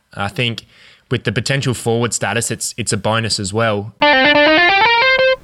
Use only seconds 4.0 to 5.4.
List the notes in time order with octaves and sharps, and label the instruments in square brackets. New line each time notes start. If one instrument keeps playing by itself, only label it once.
[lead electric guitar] D4
C4
D4
D4
D#4
F4
G4
A4
A#4
C5
C5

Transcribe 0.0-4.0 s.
I think with the potential forward status, it's it's a bonus as well.